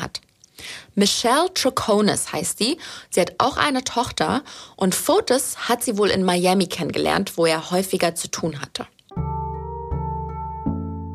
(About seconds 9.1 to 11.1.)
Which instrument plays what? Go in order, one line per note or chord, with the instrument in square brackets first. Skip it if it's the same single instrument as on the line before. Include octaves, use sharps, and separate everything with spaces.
[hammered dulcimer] G4
[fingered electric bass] D2 C#3 E3 [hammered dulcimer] A4
[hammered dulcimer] A#4
[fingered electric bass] D2 C#3 E3 [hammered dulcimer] A4
[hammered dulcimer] A4
[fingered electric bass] F2 E3 A3 C#4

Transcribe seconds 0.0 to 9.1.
hat. Michelle Troconis heißt die. Sie hat auch eine Tochter und Fotis hat sie wohl in Miami kennengelernt, wo er häufiger zu tun hatte.